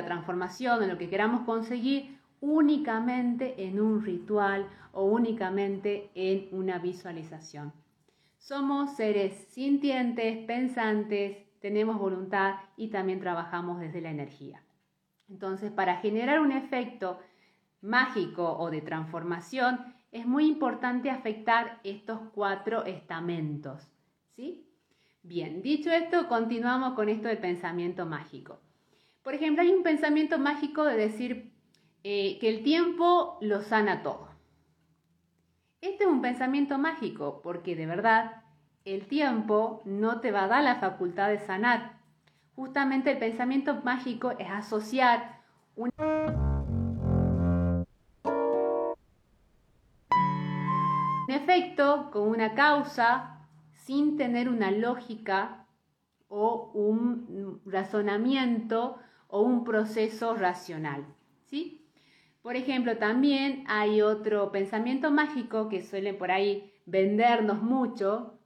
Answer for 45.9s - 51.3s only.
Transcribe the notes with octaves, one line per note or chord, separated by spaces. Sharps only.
D#4
C#2
F#1
F1
F2
C#4 E4 A#4 D5
F#4
D3 F#3 B5
C6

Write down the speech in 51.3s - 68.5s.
efecto con una causa sin tener una lógica o un razonamiento o un proceso racional. ¿sí? Por ejemplo, también hay otro pensamiento mágico que suelen por ahí vendernos mucho,